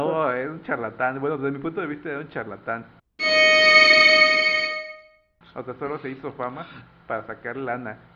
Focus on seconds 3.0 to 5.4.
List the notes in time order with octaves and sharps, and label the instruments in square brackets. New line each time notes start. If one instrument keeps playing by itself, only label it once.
[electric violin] D#5 C#7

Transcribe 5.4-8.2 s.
O sea, solo se hizo fama para sacar lana.